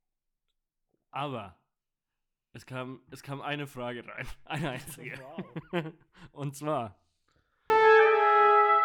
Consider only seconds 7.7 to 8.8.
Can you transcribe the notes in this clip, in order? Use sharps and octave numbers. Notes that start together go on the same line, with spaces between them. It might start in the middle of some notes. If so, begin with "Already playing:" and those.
Already playing: A4
G#5
D5
G#4 E5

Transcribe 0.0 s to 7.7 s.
aber es kam, es kam eine Frage rein, eine einzige. Wow. Und zwar,